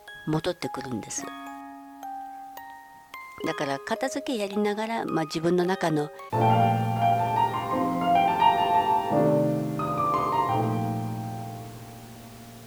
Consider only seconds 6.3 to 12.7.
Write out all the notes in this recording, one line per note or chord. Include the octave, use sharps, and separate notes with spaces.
A#2 F3 A3 D4 A5
G5
F5
G5
F5
G5
A5
A#5
C6
F3 C4 D#4 C6
F5
G5
A5
A#5
A5
A5
C3 D#3 A3 D4
D#6
D6
C6
A#5
A#2 F3 A3 D#4 G5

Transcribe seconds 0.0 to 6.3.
戻ってくるんです。だから片付けやりながら、まあ、自分の中の